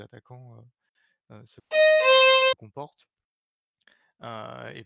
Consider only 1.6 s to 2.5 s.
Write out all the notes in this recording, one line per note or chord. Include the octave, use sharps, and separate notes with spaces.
D#5
C5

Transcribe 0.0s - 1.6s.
attaquants se